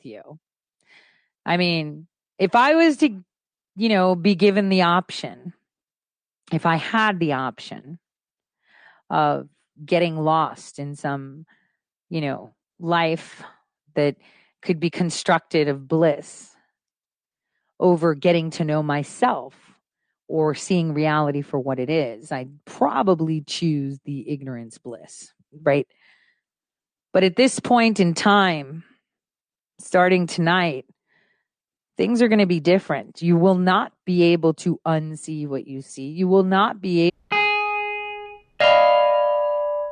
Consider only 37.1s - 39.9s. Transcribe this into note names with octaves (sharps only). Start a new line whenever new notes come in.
G#4
D5 D#5 F5 G#5 B5